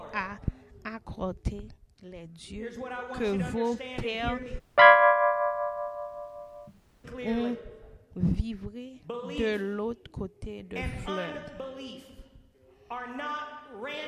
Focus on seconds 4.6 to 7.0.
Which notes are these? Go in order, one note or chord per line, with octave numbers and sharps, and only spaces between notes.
D5 F5 B5 C6 D6 G#6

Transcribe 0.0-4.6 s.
à accorder les dieux que vos pères